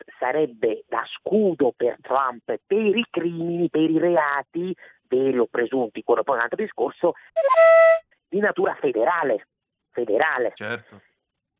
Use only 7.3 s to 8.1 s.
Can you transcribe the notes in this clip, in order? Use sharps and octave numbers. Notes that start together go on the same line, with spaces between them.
E5
C#5
C6
E5